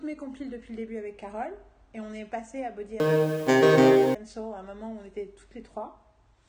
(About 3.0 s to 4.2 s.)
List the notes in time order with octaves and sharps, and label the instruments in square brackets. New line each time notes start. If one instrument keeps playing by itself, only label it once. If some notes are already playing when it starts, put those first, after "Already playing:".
Already playing: [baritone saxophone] D#3
C3
D#3
C3